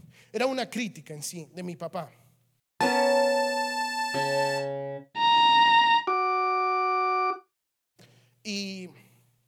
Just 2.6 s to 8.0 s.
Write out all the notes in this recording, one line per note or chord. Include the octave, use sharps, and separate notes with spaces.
B3 C#4 A#4 A5
C#3
A#5
F#4 D6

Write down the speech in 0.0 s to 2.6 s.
era una crítica en sí de mi papá.